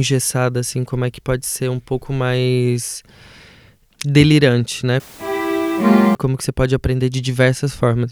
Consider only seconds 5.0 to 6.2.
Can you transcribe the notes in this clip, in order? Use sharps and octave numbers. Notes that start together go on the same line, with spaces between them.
E4 G4
F#3 G#3 A#3 F4 G4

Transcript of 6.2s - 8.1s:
Como que você pode aprender de diversas formas.